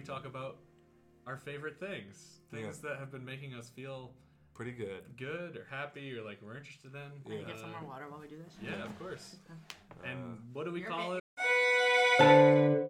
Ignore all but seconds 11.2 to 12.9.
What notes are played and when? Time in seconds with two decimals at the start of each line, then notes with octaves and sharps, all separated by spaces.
11.39 B4 F#5
12.19 D3 C5 A5